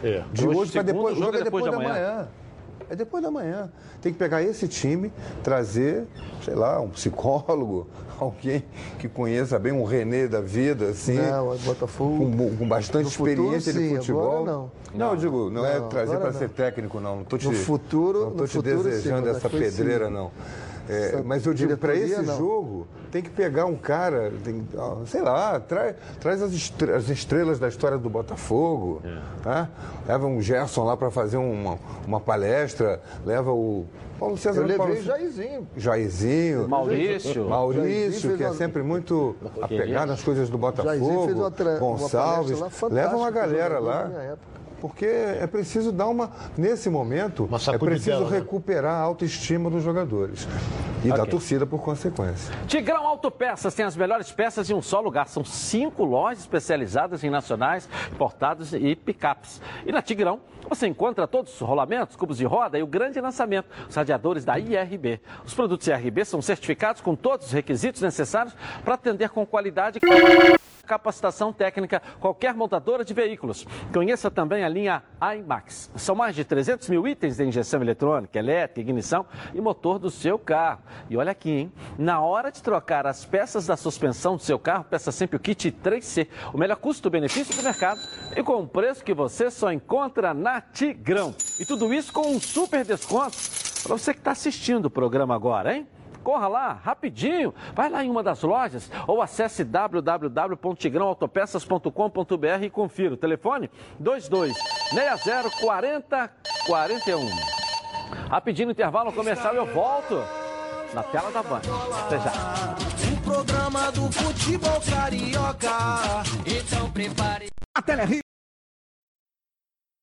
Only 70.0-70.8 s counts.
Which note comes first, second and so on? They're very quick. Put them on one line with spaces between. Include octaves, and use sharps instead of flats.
F4 F#5 C#5 E4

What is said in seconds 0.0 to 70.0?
É. De Hoje, hoje para depois. O jogo jogo é depois, da manhã. É depois da manhã. Tem que pegar esse time, trazer, sei lá, um psicólogo, alguém que conheça bem um René da vida, assim. Não, é Botafogo. Com, com bastante futuro, experiência sim, de futebol. agora não. Não, eu digo, não, é Não, trazer agora para ser técnico, não. Não tô te, No futuro- não tô no te futuro, sim, desejando mas essa foi sim. pedreira, não. É, mas eu digo, para esse não. jogo, tem que pegar um cara, tem- sei lá, traz, traz as, estre- as estrelas da história do Botafogo, É. tá? Leva um Gerson lá para fazer uma, uma palestra, leva o Paulo César. Eu Paulo levei o Jairzinho. Jairzinho. Maurício. Maurício, Jairzinho que é uma- sempre muito apegado às coisas do Jairzinho Botafogo. fez uma tra- uma Gonçalves. fantástica leva uma galera jogadores lá. Porque é preciso dar uma. Nesse momento, Uma é preciso né? recuperar a autoestima dos jogadores. E da torcida por consequência. Tigrão Autopeças tem as melhores peças em um só lugar. São cinco lojas especializadas em nacionais, importados e picapes. E na Tigrão você encontra todos os rolamentos, cubos de roda e o grande lançamento, os radiadores da IRB. Os produtos IRB são certificados com todos os requisitos necessários para atender com qualidade e